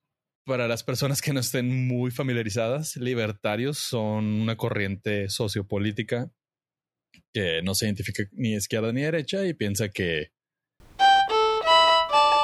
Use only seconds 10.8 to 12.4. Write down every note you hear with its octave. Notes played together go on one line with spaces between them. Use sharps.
G5
A4
E5 B5
D5 A5